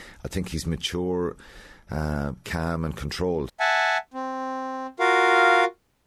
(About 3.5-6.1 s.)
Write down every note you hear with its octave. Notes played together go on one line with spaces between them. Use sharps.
E5 F#5 G#5 A5
C4
F4 F#4 A#4 F5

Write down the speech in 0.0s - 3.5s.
I think he's mature. Uh, calm and controlled.